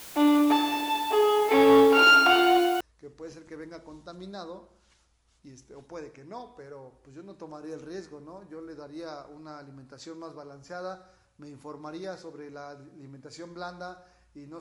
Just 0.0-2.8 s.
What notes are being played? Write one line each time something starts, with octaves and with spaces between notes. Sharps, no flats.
D4
A5
G#4
C#4 A4
F6
F4 F#5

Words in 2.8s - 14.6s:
que puede ser que venga contaminado, y este, o puede que no, pero pues yo no tomaría el riesgo, ¿no? Yo le daría una alimentación más balanceada, me informaría sobre la alimentación blanda y no